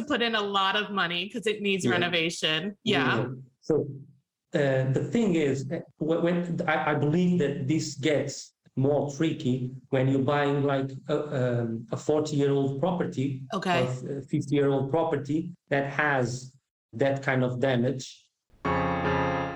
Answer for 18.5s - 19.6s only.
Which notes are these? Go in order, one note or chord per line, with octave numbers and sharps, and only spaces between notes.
F2 C#3 F3 C#6
F2 C#3 F3